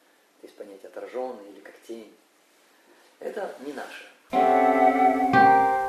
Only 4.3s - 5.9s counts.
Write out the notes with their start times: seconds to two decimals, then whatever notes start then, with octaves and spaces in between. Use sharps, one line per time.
4.33 C4 C#4 G4 A4 E5 F#5
5.33 G4 A#4 C5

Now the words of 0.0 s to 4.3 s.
Есть понятие отраженный или как тень. Это не наше.